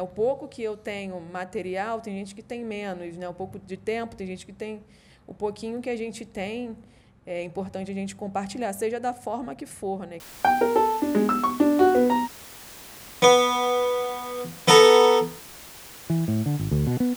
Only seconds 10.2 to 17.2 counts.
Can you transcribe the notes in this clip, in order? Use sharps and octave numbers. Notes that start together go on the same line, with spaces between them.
G5
A#4
A4
D4
G#3
E6
C#6
D4
F#4
B3
A#5
B3
B3 A4 A#5
E3
A2
D3
G#1
D2
B2
B3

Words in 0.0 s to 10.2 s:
O pouco que eu tenho material, tem gente que tem menos. Né? O pouco de tempo, tem gente que tem. O pouquinho que a gente tem, é importante a gente compartilhar, seja da forma que for, né?